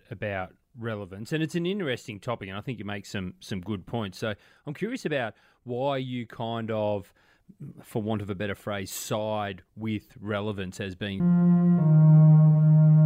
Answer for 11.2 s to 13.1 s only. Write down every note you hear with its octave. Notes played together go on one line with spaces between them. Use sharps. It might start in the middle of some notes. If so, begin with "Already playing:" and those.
Already playing: F3
D#3
D#3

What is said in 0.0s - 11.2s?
about relevance, and it's an interesting topic, and I think you make some some good points. So I'm curious about why you kind of, for want of a better phrase, side with relevance as being